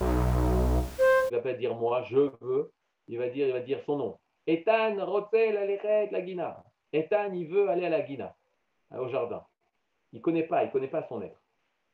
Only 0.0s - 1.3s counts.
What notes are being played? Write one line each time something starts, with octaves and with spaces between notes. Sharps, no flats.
B1
C5